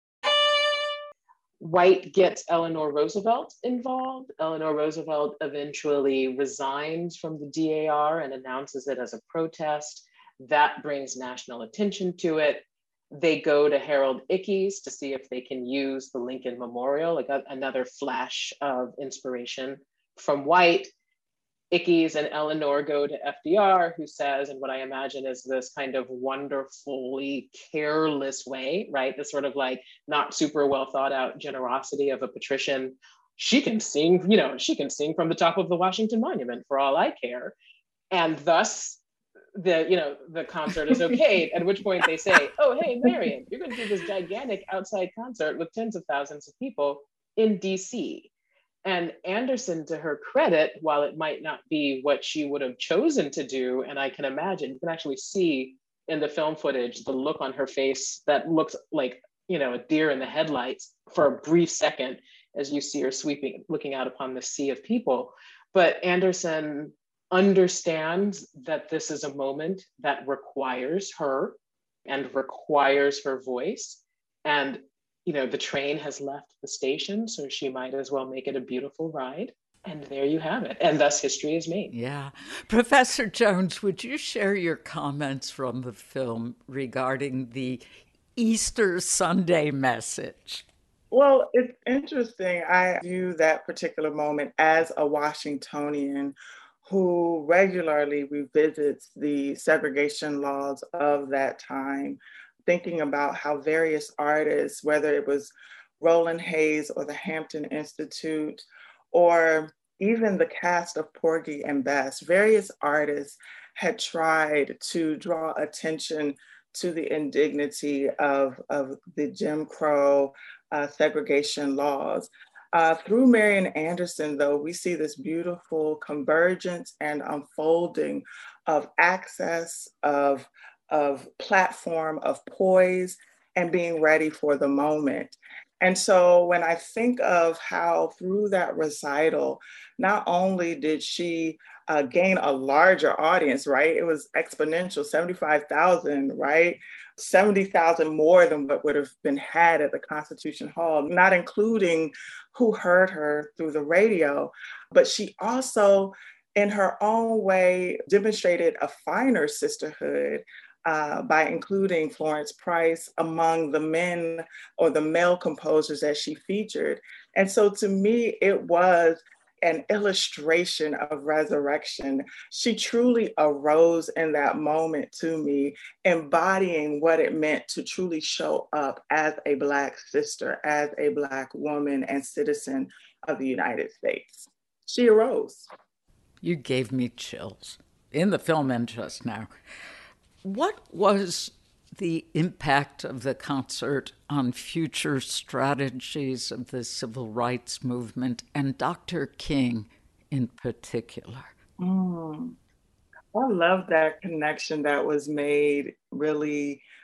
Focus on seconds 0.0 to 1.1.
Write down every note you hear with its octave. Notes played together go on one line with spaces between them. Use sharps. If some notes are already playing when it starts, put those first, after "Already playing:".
D5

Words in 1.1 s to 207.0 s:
White gets Eleanor Roosevelt involved. Eleanor Roosevelt eventually resigns from the DAR and announces it as a protest. That brings national attention to it. They go to Harold Ickes to see if they can use the Lincoln Memorial, like a, another flash of inspiration from White. Ickes and Eleanor go to FDR, who says, and what I imagine is this kind of wonderfully careless way, right? This sort of like not super well thought out generosity of a patrician. She can sing, you know, she can sing from the top of the Washington Monument for all I care. And thus, the you know the concert is okay at which point they say oh hey marian you're going to do this gigantic outside concert with tens of thousands of people in dc and Anderson, to her credit, while it might not be what she would have chosen to do, and I can imagine, you can actually see in the film footage the look on her face that looks like, you know, a deer in the headlights for a brief second as you see her sweeping, looking out upon the sea of people. But Anderson understands that this is a moment that requires her and requires her voice. And, you know, the train has left the station, so she might as well make it a beautiful ride. And there you have it. And thus history is made. Yeah. Professor Jones, would you share your comments from the film regarding the Easter Sunday message? Well, it's interesting. I view that particular moment as a Washingtonian who regularly revisits the segregation laws of that time, thinking about how various artists, whether it was Roland Hayes or the Hampton Institute, or even the cast of Porgy and Bess, various artists had tried to draw attention to the indignity of, of the Jim Crow uh, segregation laws. Uh, through Marian Anderson, though, we see this beautiful convergence and unfolding of access, of, of platform, of poise, and being ready for the moment. And so when I think of how through that recital, not only did she uh, gain a larger audience, right? It was exponential, 75,000, right? 70,000 more than what would have been had at the Constitution Hall, not including who heard her through the radio. But she also, in her own way, demonstrated a finer sisterhood uh, by including Florence Price among the men or the male composers that she featured. And so to me, it was an illustration of resurrection. She truly arose in that moment to me, embodying what it meant to truly show up as a Black sister, as a Black woman and citizen of the United States. She arose. You gave me chills in the film and just now. What was the impact of the concert on future strategies of the civil rights movement and Dr. King in particular? Mm. I love that connection that was made, really